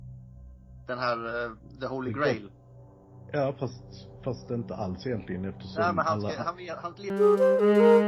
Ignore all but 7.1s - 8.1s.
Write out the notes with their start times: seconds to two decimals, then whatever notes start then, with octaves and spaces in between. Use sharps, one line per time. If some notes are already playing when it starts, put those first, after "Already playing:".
Already playing: G3
7.18 G#4
7.39 C5
7.59 G#3 G#4
7.76 G#4
7.80 A#4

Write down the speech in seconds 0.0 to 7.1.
den här, eh, The Holy Grail. ja fast, fast inte alls egentligen eftersom Nej men han, alla, ska, han, vet, han,